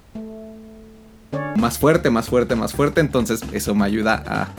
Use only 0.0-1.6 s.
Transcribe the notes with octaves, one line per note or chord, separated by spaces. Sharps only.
A3
D3 C#4 C#5 D5